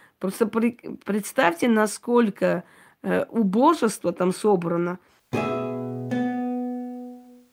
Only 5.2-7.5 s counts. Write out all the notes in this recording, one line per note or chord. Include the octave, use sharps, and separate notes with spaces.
B2 G#4 C#5 E5
B3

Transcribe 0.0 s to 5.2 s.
Просто при, представьте, насколько э, убожество там собрано,